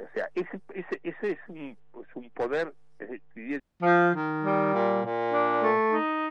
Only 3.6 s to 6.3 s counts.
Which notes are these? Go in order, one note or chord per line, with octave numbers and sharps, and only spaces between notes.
F3
D#3
G3
A#2
A#2
D4
A3
D#4